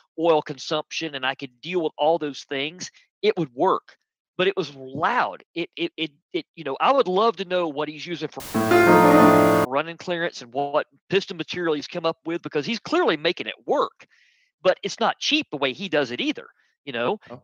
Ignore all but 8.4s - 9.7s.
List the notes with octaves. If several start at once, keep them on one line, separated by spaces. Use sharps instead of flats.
A2
F4
F3 A3 D#4
D4
D#4
A2 D4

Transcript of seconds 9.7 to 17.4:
running clearance and what piston material he's come up with because he's clearly making it work. But it's not cheap the way he does it either. You know, oh.